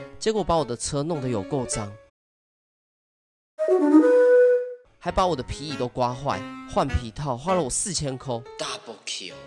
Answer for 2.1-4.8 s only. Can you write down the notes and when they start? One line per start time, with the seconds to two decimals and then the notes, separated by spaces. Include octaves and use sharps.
3.59 D#5
3.69 F#4
3.80 D4
3.91 D#4
4.01 B4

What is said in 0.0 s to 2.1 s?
结果把我的车弄得有够脏。